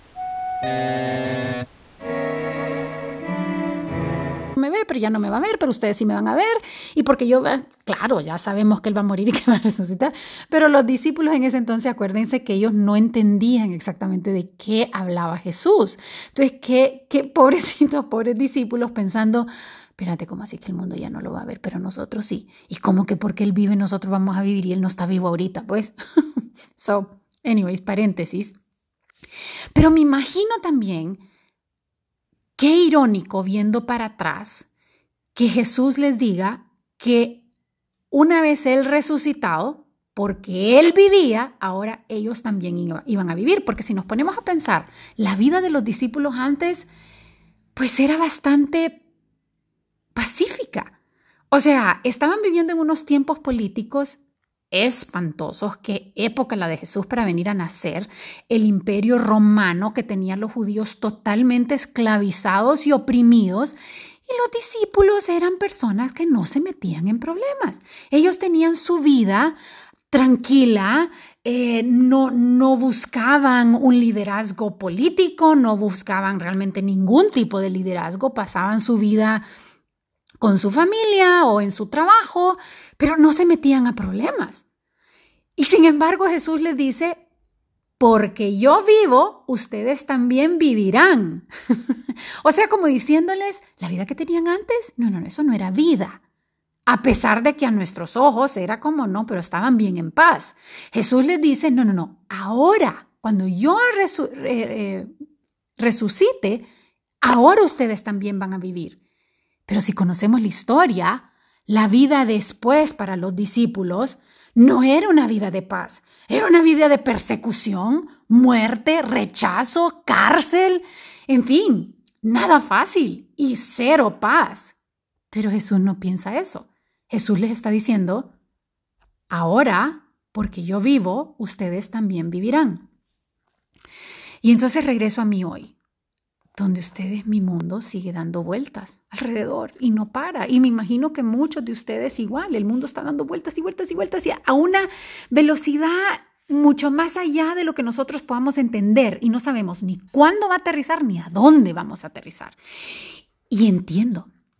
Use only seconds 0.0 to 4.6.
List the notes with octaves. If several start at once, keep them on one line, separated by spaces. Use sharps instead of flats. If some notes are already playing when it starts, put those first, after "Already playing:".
F#5
C3 B3 D#5
D#3 B3 C#4 A#4 C#5 E5
F3 F#3 D4 E4
E2 A#2 C#3 E3 E4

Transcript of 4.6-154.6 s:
me ve, pero ya no me va a ver, pero ustedes sí me van a ver. Y porque yo, claro, ya sabemos que Él va a morir y que va a resucitar. Pero los discípulos en ese entonces, acuérdense que ellos no entendían exactamente de qué hablaba Jesús. Entonces, qué, qué pobrecitos, pobres discípulos pensando, espérate, ¿cómo así que el mundo ya no lo va a ver? Pero nosotros sí. ¿Y cómo que porque Él vive, nosotros vamos a vivir y Él no está vivo ahorita? Pues, so, anyways, paréntesis. Pero me imagino también, qué irónico viendo para atrás, que Jesús les diga que una vez Él resucitado, porque él vivía, ahora ellos también iban a vivir. Porque si nos ponemos a pensar, la vida de los discípulos antes, pues era bastante pacífica. O sea, estaban viviendo en unos tiempos políticos espantosos, qué época la de Jesús para venir a nacer, el imperio romano que tenía a los judíos totalmente esclavizados y oprimidos, y los discípulos eran personas que no se metían en problemas. Ellos tenían su vida tranquila, eh, no, no buscaban un liderazgo político, no buscaban realmente ningún tipo de liderazgo, pasaban su vida con su familia o en su trabajo, pero no se metían a problemas. Y sin embargo Jesús les dice, porque yo vivo, ustedes también vivirán. o sea, como diciéndoles, la vida que tenían antes, no, no, eso no era vida. A pesar de que a nuestros ojos era como no, pero estaban bien en paz. Jesús les dice, no, no, no, ahora, cuando yo eh, resucite, ahora ustedes también van a vivir. Pero si conocemos la historia, la vida después para los discípulos no era una vida de paz, era una vida de persecución, muerte, rechazo, cárcel, en fin, nada fácil y cero paz. Pero Jesús no piensa eso. Jesús les está diciendo, ahora, porque yo vivo, ustedes también vivirán. Y entonces regreso a mí hoy donde ustedes, mi mundo sigue dando vueltas alrededor y no para. Y me imagino que muchos de ustedes igual, el mundo está dando vueltas y vueltas y vueltas y a una velocidad mucho más allá de lo que nosotros podamos entender y no sabemos ni cuándo va a aterrizar ni a dónde vamos a aterrizar. Y entiendo,